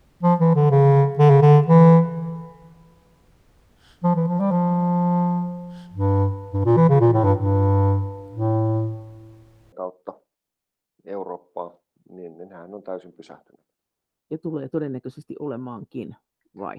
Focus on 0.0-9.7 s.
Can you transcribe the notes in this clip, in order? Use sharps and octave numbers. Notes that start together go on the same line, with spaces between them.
F3
E3
D3
C#3
D3
C#3
D3
E3
F3
E3
F3
G3
F3
G2
G2
A#2
E3
C#3
A#2
A2
G2
G2
A2